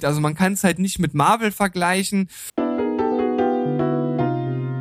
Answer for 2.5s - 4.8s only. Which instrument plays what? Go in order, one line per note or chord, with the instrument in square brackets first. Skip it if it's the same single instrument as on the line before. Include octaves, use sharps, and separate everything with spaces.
[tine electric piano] B3 [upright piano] D4 E4
[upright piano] G#4 A#4
[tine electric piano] D#4
[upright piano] G4 A4
[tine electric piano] B3
[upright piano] F#4 G#4
[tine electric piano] B3 [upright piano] F4 G4
[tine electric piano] D3
[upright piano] E4 F#4
[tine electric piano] B3
[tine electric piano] C3 [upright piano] D#4 F4
[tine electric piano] C3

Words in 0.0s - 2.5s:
Also man kann es halt nicht mit Marvel vergleichen,